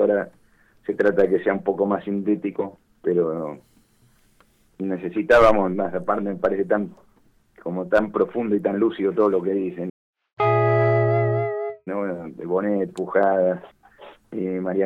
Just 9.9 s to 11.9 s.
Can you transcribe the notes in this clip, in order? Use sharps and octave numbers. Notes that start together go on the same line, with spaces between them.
A#2 G#4 E5